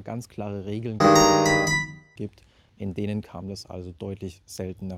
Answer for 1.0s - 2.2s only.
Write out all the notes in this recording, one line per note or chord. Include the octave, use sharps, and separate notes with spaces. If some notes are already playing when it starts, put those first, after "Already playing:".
Already playing: G2 D#3 G#3
A#5
B5
B5